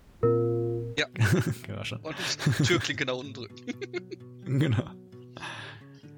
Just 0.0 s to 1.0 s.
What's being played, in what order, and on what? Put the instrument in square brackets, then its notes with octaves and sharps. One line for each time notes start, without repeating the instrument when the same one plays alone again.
[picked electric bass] A#2 C4 [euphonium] F4 [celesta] A#4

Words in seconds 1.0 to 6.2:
Ja. ja, schon. Und Türklinke nach unten drücken. Genau.